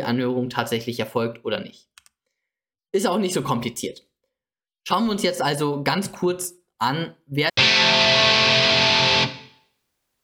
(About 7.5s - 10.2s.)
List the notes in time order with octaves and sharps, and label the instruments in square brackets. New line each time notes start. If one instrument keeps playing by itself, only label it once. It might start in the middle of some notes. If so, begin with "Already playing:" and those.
[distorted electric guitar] C3 A3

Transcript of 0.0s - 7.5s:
Anhörung tatsächlich erfolgt oder nicht. Ist auch nicht so kompliziert. Schauen wir uns jetzt also ganz kurz an, wer